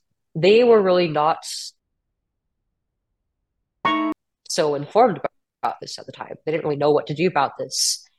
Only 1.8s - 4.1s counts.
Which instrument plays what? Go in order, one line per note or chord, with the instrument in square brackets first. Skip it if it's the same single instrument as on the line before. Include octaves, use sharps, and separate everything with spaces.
[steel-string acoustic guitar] A3 D#4 E4 [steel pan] A#5 C#6